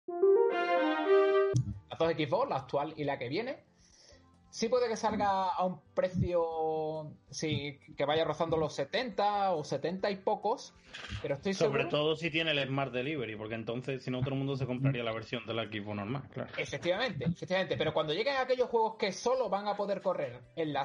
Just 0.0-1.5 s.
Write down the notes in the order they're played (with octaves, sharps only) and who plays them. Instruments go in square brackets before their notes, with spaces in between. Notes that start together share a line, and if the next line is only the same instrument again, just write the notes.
[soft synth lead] F4
G4
A#4
[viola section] F4 [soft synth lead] C5
[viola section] D#4
[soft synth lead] G5
F5
[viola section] G4 [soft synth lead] D#5